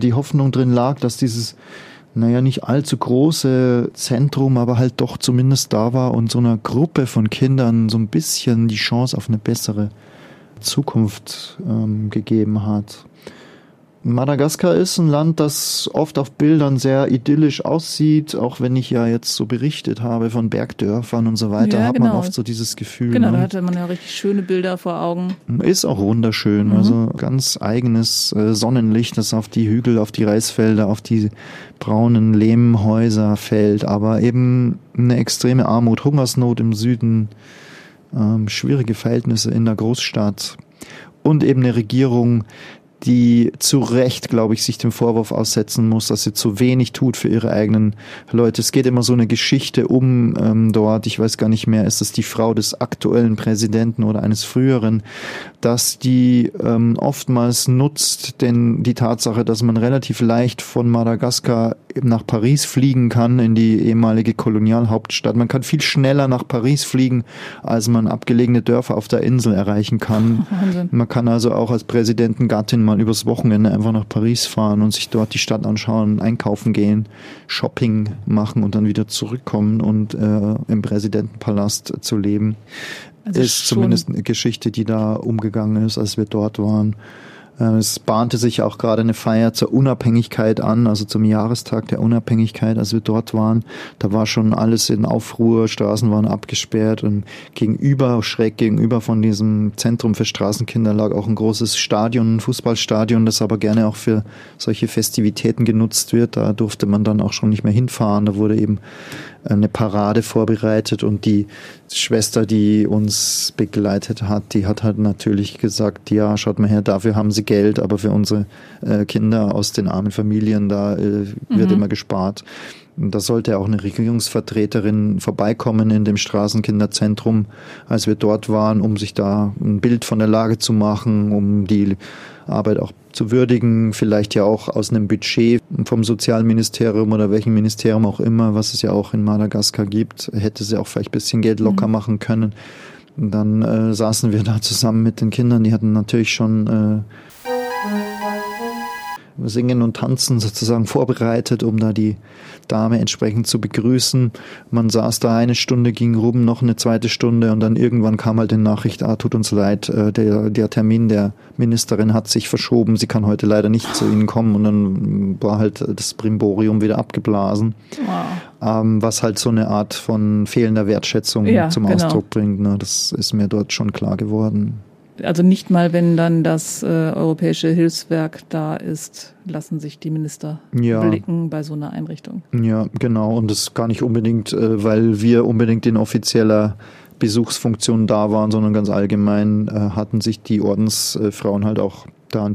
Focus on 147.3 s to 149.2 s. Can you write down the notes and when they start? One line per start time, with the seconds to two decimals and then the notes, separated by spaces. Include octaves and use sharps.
147.45 B3 G5 A#5
147.70 G#5 B5
147.83 G#3
147.95 G5 A#5
148.21 G#3 G#5 B5
148.58 A#3